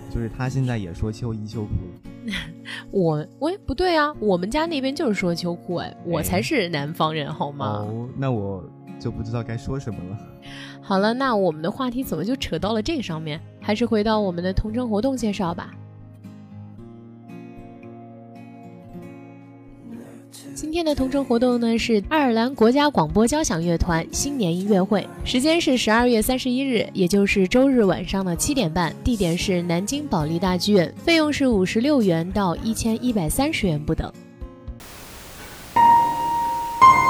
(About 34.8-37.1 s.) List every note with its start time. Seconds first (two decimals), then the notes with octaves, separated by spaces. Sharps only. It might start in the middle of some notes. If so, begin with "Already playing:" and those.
35.76 A#5
36.82 C6